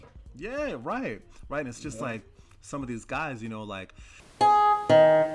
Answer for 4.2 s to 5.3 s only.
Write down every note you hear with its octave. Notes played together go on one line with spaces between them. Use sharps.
G#4
D#3